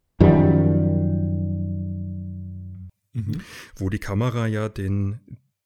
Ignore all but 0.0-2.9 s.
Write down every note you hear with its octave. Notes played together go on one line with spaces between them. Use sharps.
F#2 D#3 F3 G3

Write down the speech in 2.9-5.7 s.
mhm. wo die Kamera ja den